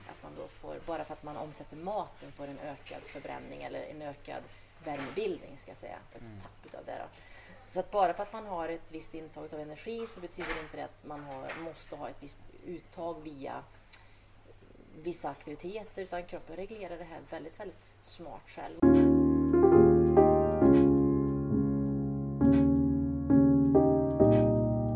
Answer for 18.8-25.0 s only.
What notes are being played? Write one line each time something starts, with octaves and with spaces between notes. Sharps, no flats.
D#2 D#3 C#4 F4
F4
G4
D#2 D#3 F4 G#4
D#4 G4
C#2 C#3 C#4 F4
C#2 C#3
D#2 C#3 C#4
D#2 C#3 C#4
D#4 G4
C2 A#2 D#4 G4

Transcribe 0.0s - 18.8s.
Att man då får, bara för att man omsätter maten får en ökad förbränning eller en ökad värmebildning ska jag säga, ett mm. tapp av det. Då. Så att bara för att man har ett visst intag av energi så betyder inte det att man har, måste ha ett visst uttag via vissa aktiviteter utan kroppen reglerar det här väldigt, väldigt smart själv.